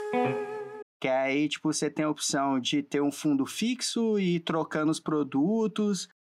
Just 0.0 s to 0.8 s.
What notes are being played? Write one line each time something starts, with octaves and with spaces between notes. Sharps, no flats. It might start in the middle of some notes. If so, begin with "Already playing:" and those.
Already playing: G#4
B3
C3 C4